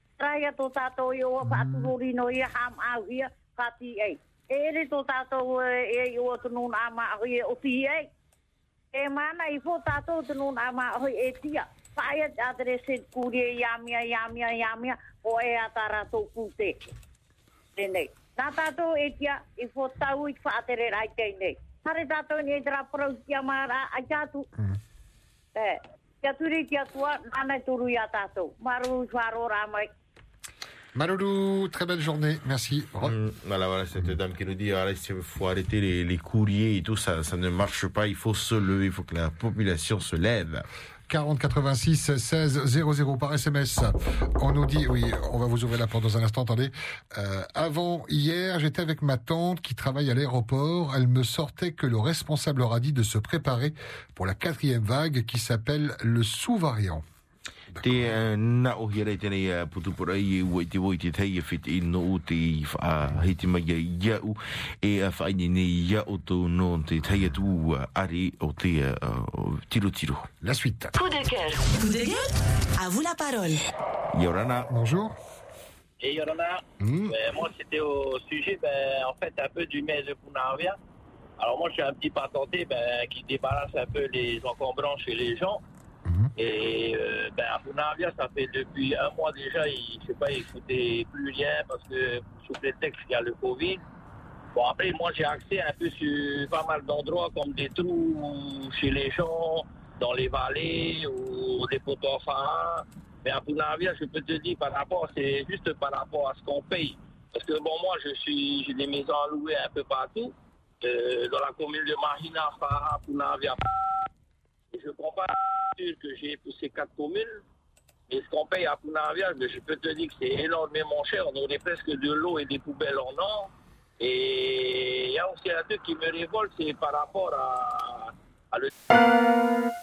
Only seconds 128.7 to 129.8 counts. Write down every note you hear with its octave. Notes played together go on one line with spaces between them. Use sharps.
A#3 B3 F5 F#6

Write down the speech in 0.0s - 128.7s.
Traia to tato i o fa tu no i ham au ia fati ei. E ere to tato e i o tu nun ama ri o ti ei. E mana i fo tato tu nun ama au e tia. Faia tadre se kuri ya yamia yamia yamia o e atara to pute. Nenei. Nā tātou e tia, i fo tau i whaatere rai tēnei. Hare tātou ni e tera parau kia mara a tātou. E, kia turi kia tua, nana turu i a tātou. Maru wharo rā mai. Maloulou, très belle journée. Merci. Re- Mm, Voilà, voilà, cette dame qui nous dit, ah, il faut arrêter les, les courriers et tout ça, ça ne marche pas, il faut se lever, il faut que la population se lève. 40 86 16 00 par SMS. On nous dit, oui, on va vous ouvrir la porte dans un instant, attendez. Euh, avant, hier, j'étais avec ma tante qui travaille à l'aéroport. Elle me sortait que le responsable leur a dit de se préparer pour la quatrième vague qui s'appelle le sous-variant. Te uh, na o hia rei tēnei uh, putupura i ua i te woi te tei e white i no o te uh, hei te mai a iau e uh, whaini nei iau tō no te tei atu uh, are o te uh, tiro tiro. La suite. Coup de cœur. Coup de gueule À vous la parole. Yorana. Bonjour. Et Yorana, Hmm. ben, moi c'était au sujet ben, en fait un peu du mail de Punavia. Alors moi je suis un petit patenté ben, qui débarrasse un peu les encombrants chez les gens. Et euh, ben, à Punavia, ça fait depuis un mois déjà, il, je sais pas, il plus rien parce que sous prétexte qu'il y a le Covid. Bon après moi j'ai accès un peu sur pas mal d'endroits comme des trous chez les gens, dans les vallées ou des poteaux enfants. Mais à Punavia, je peux te dire par rapport, c'est juste par rapport à ce qu'on paye. Parce que bon, moi, je suis, j'ai des maisons à louer un peu partout, euh, dans la commune de Marina, Farah, Punavia. Je compare que j'ai pour ces quatre communes. Et ce qu'on paye à Punavia, mais je peux te dire que c'est énormément cher. On aurait presque de l'eau et des poubelles en or. Et il y a aussi un truc qui me révolte, c'est par rapport à, le